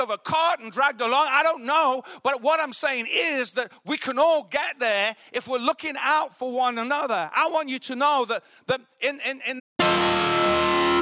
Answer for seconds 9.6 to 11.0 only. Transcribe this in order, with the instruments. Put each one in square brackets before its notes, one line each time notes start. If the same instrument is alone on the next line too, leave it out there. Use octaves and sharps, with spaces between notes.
[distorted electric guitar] F4 D#5